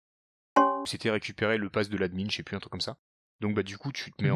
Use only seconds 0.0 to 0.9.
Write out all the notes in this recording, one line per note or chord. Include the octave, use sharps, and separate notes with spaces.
C#4 G4 C#5 G#5 C6